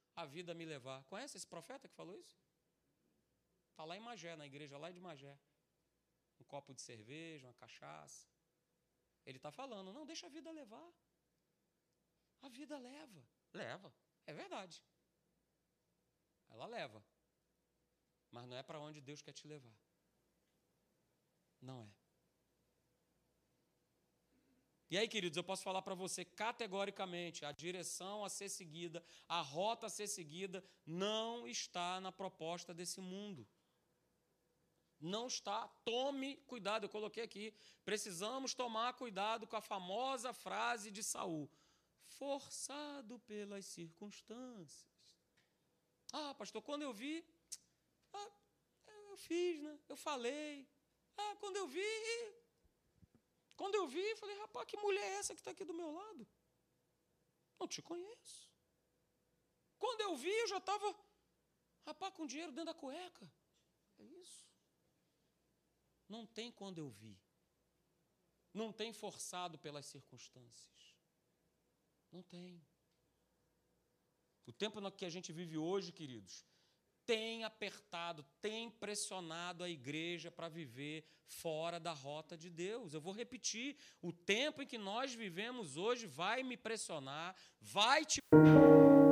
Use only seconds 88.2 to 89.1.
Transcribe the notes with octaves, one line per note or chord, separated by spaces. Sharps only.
D#3 A#4
C#4